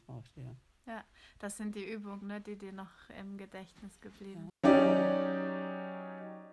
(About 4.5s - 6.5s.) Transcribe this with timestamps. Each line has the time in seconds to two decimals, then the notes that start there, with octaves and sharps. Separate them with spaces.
4.63 F#3 C#4 D#4 G4 D5